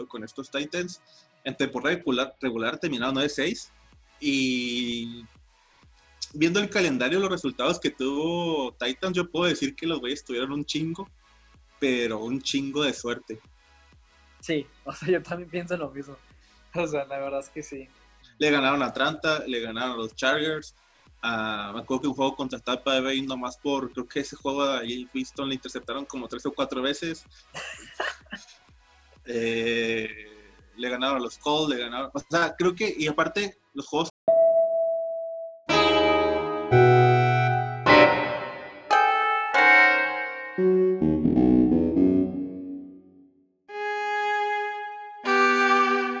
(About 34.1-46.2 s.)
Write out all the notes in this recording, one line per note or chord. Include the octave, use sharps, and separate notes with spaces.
E5
D#2 D#4 E4 G#4
B2 E5 F#5 G5
E2 G2 C3 F#3 A5 C6 B6
G#4 A4 G5
D#3 C#4 A#4 C5 F#5
F#3
D#2
E1
B1
E2
F#2
G#4
B3 G4